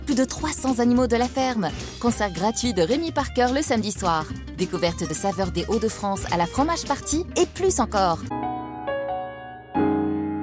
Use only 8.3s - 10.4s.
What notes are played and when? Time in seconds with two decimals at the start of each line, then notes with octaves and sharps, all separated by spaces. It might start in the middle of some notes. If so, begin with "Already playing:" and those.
Already playing: C#2 B2 B3 D#4 G#4 G#5 B5
8.43 F#5
8.87 C#5
9.08 F#5
9.75 F#2 D#3 G#3 G#5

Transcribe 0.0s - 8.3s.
Plus de 300 animaux de la ferme. Concert gratuit de Rémi Parker le samedi soir. Découverte de saveurs des Hauts-de-France à la fromage party et plus encore.